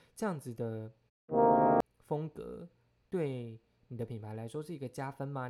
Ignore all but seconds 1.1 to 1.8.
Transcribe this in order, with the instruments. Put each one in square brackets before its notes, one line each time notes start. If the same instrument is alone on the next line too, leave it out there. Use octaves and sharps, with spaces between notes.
[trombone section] D2 C3 D#3 A#3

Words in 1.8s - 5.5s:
风格对？你的品牌来说是一个加分吗？